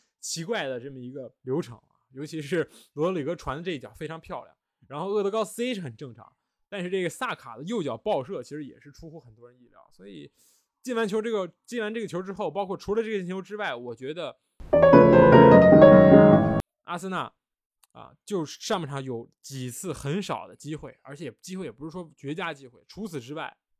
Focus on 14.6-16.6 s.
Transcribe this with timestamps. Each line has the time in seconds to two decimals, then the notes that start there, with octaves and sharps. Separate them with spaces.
14.73 E2 D5
14.82 C#5
14.92 C#3 F3 A3 B4
15.03 B4
15.12 E2 C5
15.22 B4
15.32 C#3 F3 A3 A#4
15.42 B4
15.51 F#2 D#5
15.62 D#5
15.72 D#3 G#3
15.82 C#5
15.92 F#2
16.11 D#3 G#3
16.31 A1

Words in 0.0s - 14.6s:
奇怪的这么一个流程啊！尤其是罗德里戈传的这一脚非常漂亮，然后厄德高塞是很正常，但是这个萨卡的右脚爆射其实也是出乎很多人意料。所以进完球这个进完这个球之后，包括除了这个进球之外，我觉得